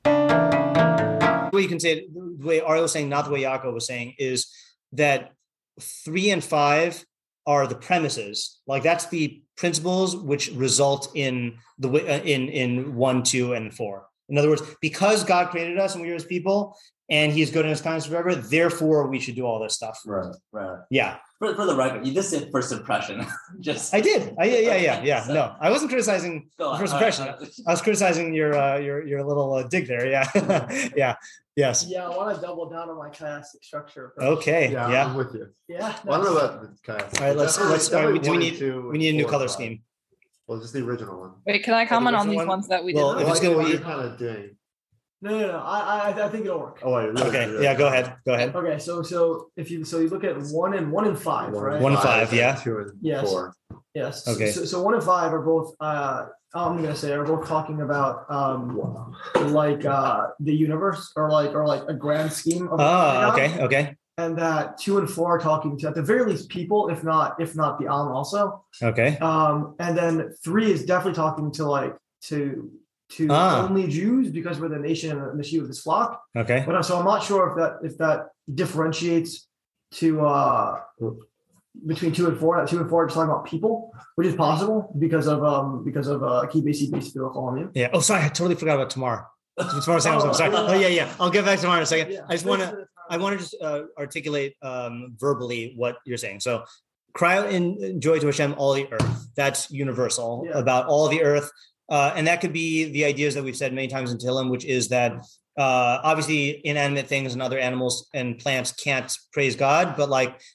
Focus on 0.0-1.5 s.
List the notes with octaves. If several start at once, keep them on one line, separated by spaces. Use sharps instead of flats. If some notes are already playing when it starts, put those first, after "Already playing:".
C#3 D4
E3 A#3
C#3
E3 A#3
A2
F3 A#3 C#4 E4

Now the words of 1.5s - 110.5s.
way you can say it, the way Ariel was saying, not the way Yaakov was saying, is that three and five are the premises. Like that's the principles which result in the uh, in in one, two, and four. In other words, because God created us and we are His people, and He's good in His kindness forever, therefore we should do all this stuff. Right, right. Yeah, For, for the record, you did say first impression. just I did. I, yeah, yeah, yeah, yeah. So- No, I wasn't criticizing the on. first All right, impression. all right. I was criticizing your uh, your your little uh, dig there. Yeah, yeah, yes. Yeah, I want to double down on my chiastic structure. approach. Okay, yeah, yeah. I'm with you. Yeah. Well, I don't know about the kayak. All right, let's- let's- all right, we- do we need- and two We need a new color five. scheme. Well, just the original one. Wait, can I comment on these one? ones that we Well, did? if it's Well, gonna what be- you're kind of doing. No, no, no. I, I, I think it'll work. Oh, wait, really, Okay, really. yeah, go ahead. Go ahead. Okay, so so if you so you look at one and one and five, One, right? One and five, yeah. Two and Yes. four. Yes. Okay. So, so one and five are both. Uh, I'm gonna say are both talking about um, like uh, the universe or like or like a grand scheme of. Oh, God. okay, okay, And that two and four are talking to at the very least people, if not if not the Am also. okay. Um, and then three is definitely talking to like to to Ah. only Jews because we're the nation and the sheep of this flock. Okay. But uh, so I'm not sure if that if that differentiates to uh between two and four. That two and four are just talking about people, which is possible because of um because of uh key basic basic. Yeah. Oh, sorry, I totally forgot about tomorrow. Tomorrow sounds. I'm sorry. Oh, yeah, yeah. I'll get back tomorrow in a second. I just want to. I want to just uh, articulate um, verbally what you're saying. So, cry out in joy to Hashem, all the earth. That's universal Yeah. about all the earth, uh, and that could be the ideas that we've said many times in Tehillim, which is that uh, obviously inanimate things and other animals and plants can't praise God, but like